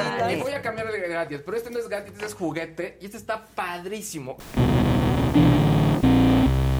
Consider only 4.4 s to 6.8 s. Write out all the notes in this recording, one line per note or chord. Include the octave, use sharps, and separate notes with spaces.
D#1 C2 B2
C2 B2 E3 D4
A1 D3
A#1 C4
C2